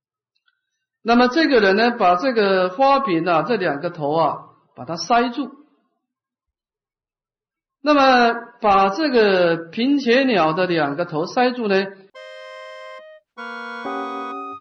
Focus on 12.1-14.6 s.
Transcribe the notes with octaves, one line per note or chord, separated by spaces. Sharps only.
C5 D#5 C6
A#3 B4 C#6 F6
C#4 G4 F#5 D#6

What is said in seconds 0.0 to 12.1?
那么这个人呢把这个花瓶啊这两个头啊把它塞住。那么把这个平且鸟的两个头塞住呢，